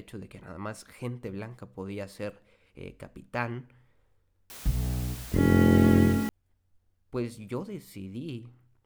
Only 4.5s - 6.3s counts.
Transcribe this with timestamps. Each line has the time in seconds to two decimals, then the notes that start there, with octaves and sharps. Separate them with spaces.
4.66 B1
5.34 F1 F#2 A3 C#4